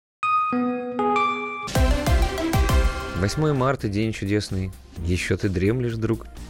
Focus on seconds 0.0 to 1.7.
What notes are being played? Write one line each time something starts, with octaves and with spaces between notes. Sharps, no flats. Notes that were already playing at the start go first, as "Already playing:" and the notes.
D#6
B3
G#4
D6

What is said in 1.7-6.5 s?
8 марта, день чудесный. Еще ты дремлешь, друг